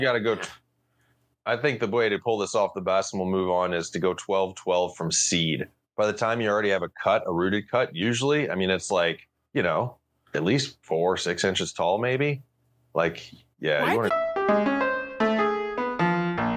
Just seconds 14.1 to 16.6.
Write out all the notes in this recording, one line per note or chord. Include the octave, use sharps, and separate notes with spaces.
E5
G4
G#3
C#4
C5
A3
G#4
B3
F3
A#1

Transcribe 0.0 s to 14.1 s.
that. got to go. I think the way to pull this off the best, and we'll move on, is to go 12 12 from seed. By the time you already have a cut, a rooted cut, usually, I mean, it's like, you know, at least four, six inches tall, maybe. Like, yeah, Well, I wanna